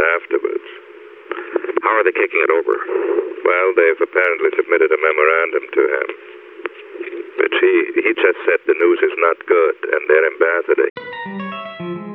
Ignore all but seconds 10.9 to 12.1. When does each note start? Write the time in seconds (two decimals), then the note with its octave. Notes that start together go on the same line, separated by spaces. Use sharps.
10.97 B4
11.13 A#5
11.26 G3
11.40 C#5
11.52 E5
11.65 E5
11.80 F3
11.96 G#3